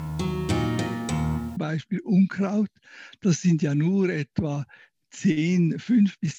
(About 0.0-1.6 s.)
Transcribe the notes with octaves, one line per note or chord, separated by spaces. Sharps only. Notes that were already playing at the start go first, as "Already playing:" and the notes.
Already playing: D#2
F#3
A#2 D#4
A#2
D#2